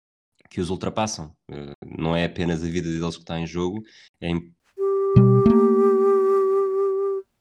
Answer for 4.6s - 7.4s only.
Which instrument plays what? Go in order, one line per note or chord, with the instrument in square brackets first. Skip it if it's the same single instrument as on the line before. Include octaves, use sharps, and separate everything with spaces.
[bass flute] G4
[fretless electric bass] B2 G3
A3 A#3